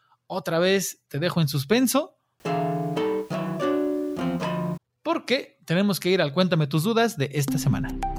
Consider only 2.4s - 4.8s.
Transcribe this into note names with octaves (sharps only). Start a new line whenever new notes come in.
D3 E3 G#4 E5 F5
G3 D#4 A4 B5
D#3 E3 F#3 E5
D4 F#4 C#5 D5
E2 F3 C4
D2 F3 B4 D#5 B5